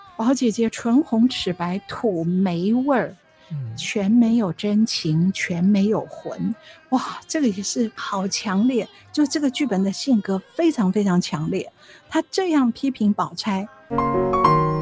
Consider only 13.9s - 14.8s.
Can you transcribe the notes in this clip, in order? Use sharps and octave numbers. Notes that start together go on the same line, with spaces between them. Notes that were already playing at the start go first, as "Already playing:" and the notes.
Already playing: C#3 A#3
C6
F#3
C#6
D#3 C6